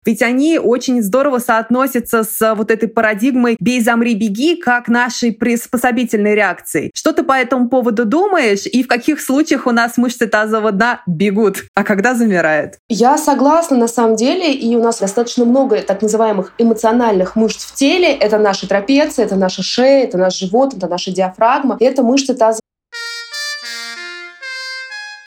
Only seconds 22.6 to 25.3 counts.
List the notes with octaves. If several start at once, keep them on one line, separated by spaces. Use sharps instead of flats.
A#4
D5
A#3
F4
C5
G#5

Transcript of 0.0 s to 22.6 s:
Ведь они очень здорово соотносятся с вот этой парадигмой «бей, замри, беги», как нашей приспособительной реакцией. Что ты по этому поводу думаешь и в каких случаях у нас мышцы тазового дна бегут, а когда замирают? Я согласна на самом деле, и у нас достаточно много так называемых эмоциональных мышц в теле. Это наши трапеции, это наша шея, это наш живот, это наша диафрагма, это мышцы тазового